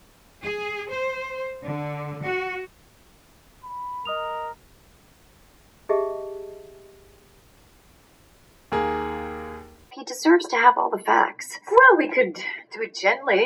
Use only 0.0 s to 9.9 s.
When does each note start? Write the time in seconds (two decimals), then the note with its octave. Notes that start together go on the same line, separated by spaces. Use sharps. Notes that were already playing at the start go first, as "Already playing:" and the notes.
0.44 G#4
0.91 C5
1.65 D3
2.23 F#4
3.64 B5
4.05 A#4 D#5 D#6 F7
5.89 G4 G#4 D#5 E5 A5
8.72 D#2 A#3 G#4